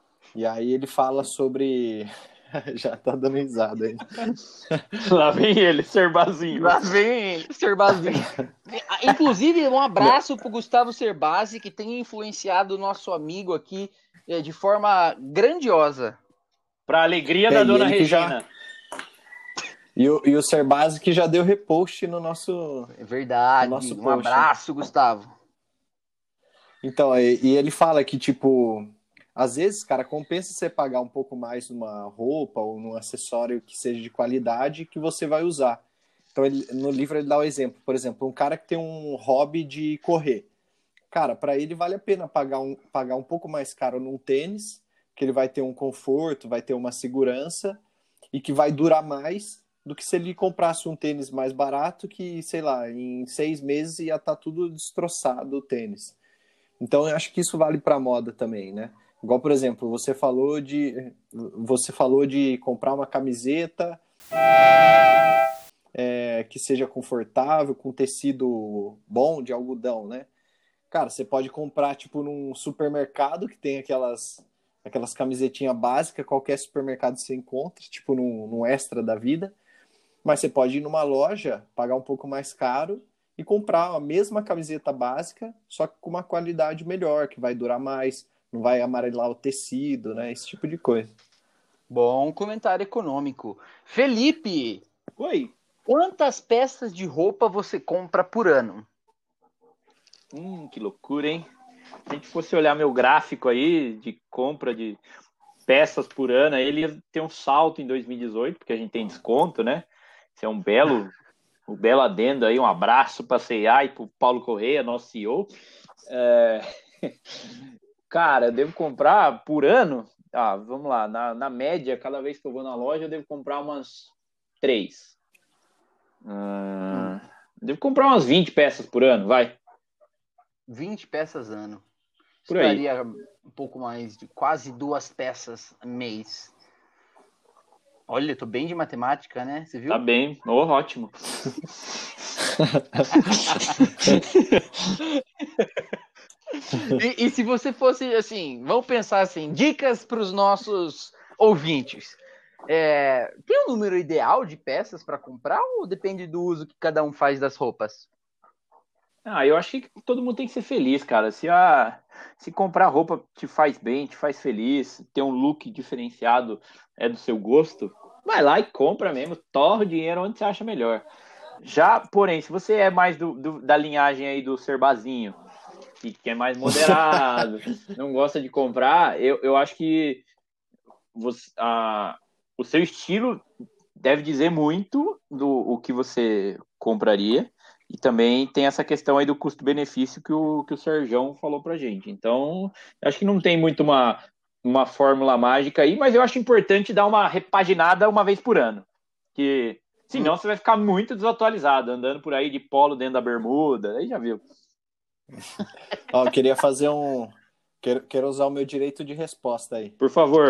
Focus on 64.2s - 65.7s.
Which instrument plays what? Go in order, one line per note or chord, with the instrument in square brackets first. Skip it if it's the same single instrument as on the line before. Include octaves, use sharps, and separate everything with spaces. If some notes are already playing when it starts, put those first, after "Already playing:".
[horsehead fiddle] E5 G5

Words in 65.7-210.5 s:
é, que seja confortável, com tecido bom, de algodão, né? Cara, você pode comprar, tipo, num supermercado que tem aquelas, aquelas camisetinhas básicas, qualquer supermercado você encontra, tipo num, num extra da vida. Mas você pode ir numa loja, pagar um pouco mais caro e comprar a mesma camiseta básica, só que com uma qualidade melhor, que vai durar mais, não vai amarelar o tecido, né? Esse tipo de coisa. Bom comentário econômico. Felipe! Oi! Quantas peças de roupa você compra por ano? Hum, que loucura, hein? Se a gente fosse olhar meu gráfico aí de compra de peças por ano, ele ia ter um salto em 2018, porque a gente tem desconto, né? Isso é um belo, um belo adendo aí, um abraço para a CIA e para o Paulo Correia, nosso CEO. É... Cara, eu devo comprar por ano. Ah, vamos lá. Na, na média, cada vez que eu vou na loja, eu devo comprar umas três. Hum, devo comprar umas 20 peças por ano, vai. 20 peças ano. Por Estaria aí. um pouco mais de quase duas peças mês. Olha, tô bem de matemática, né? Você viu? Tá bem. Oh, ótimo. e, e, se você fosse assim, vamos pensar assim, dicas para os nossos ouvintes. É, tem um número ideal de peças para comprar ou depende do uso que cada um faz das roupas? Ah, eu acho que todo mundo tem que ser feliz, cara. Se a se comprar roupa te faz bem, te faz feliz, ter um look diferenciado é do seu gosto, vai lá e compra mesmo, torra o dinheiro onde você acha melhor. Já, porém, se você é mais do, do da linhagem aí do Serbazinho, que, que é mais moderado, não gosta de comprar, eu, eu acho que você, a, o seu estilo deve dizer muito do o que você compraria. E também tem essa questão aí do custo-benefício que o, que o Serjão falou pra gente. Então, acho que não tem muito uma, uma fórmula mágica aí, mas eu acho importante dar uma repaginada uma vez por ano. Que senão você vai ficar muito desatualizado, andando por aí de polo dentro da bermuda, aí já viu. Ó, eu queria fazer um. Quero, quero usar o meu direito de resposta aí. Por favor.